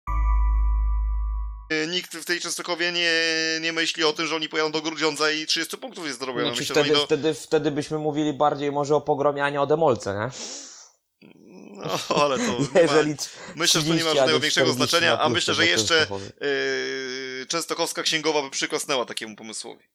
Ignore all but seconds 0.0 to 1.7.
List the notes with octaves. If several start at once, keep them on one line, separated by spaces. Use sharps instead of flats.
G#1 B5 C#6 D6